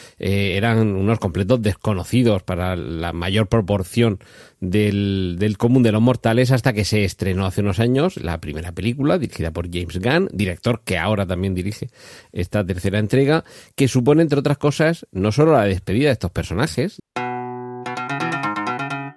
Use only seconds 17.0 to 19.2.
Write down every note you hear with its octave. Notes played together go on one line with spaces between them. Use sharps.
B2
B2
B2
C#3
B2 E3
C#3
G#2
G#2
B2
C#3
C#3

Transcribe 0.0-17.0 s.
eh, eran unos completos desconocidos para la mayor proporción del, del, común de los mortales hasta que se estrenó hace unos años la primera película dirigida por James Gunn, director que ahora también dirige esta tercera entrega, que supone, entre otras cosas, no solo la despedida de estos personajes,